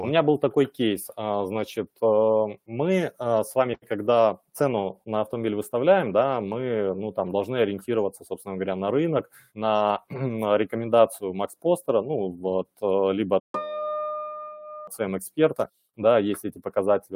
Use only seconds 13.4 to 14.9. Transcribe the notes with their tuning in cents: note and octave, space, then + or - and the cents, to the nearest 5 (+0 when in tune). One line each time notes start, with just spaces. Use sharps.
D#5 -45